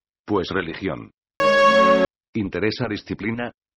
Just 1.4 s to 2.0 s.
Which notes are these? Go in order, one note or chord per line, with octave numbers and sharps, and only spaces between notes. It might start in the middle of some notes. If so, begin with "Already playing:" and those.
Already playing: D#3 G#3 C#5
F#3 A3 C#4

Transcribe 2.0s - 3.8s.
¿Interesa disciplina?